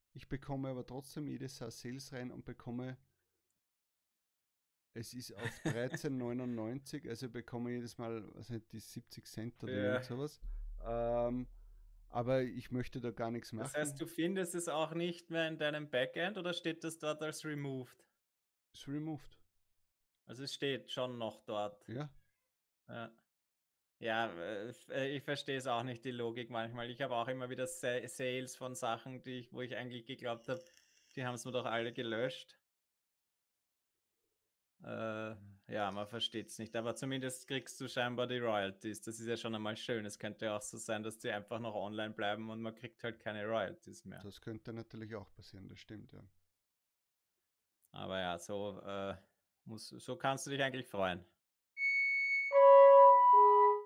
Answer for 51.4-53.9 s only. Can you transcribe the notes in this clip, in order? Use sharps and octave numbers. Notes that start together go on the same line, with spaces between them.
C#7
C#5 B5
G#4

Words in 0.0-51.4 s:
Ich bekomme aber trotzdem jedes Jahr Sales rein und bekomme Es ist auf 13,99, also bekomme ich jedes Mal, was nicht, die 70 Cent oder ja. sowas. Ähm, aber ich möchte da gar nichts machen. Das heißt, du findest es auch nicht mehr in deinem Backend oder steht das dort als removed? Ist removed. Also es steht schon noch dort. Ja. Ja, ja äh, ich verstehe es auch nicht, die Logik manchmal. Ich habe auch immer wieder Sales von Sachen, die ich, wo ich eigentlich geglaubt habe, die haben es mir doch alle gelöscht. Äh, ja, man versteht es nicht, aber zumindest kriegst du scheinbar die Royalties. Das ist ja schon einmal schön. Es könnte auch so sein, dass die einfach noch online bleiben und man kriegt halt keine Royalties mehr. Das könnte natürlich auch passieren, das stimmt, ja. Aber ja, so, äh, muss, so kannst du dich eigentlich freuen.